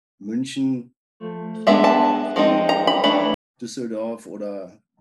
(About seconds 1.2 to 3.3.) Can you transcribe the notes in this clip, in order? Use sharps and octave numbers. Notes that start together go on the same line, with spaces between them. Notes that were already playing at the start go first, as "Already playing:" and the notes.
Already playing: F3 A3
G#3 B3 D4 E5
A5
F3 G#3 C4 D#4
A#5
B5
E3 A3 D4 B5